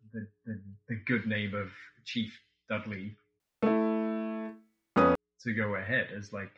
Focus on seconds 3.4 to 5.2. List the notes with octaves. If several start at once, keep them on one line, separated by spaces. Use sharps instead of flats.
A3 E4
F2 B3 C#4 B4 D#6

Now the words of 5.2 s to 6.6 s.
to go ahead as like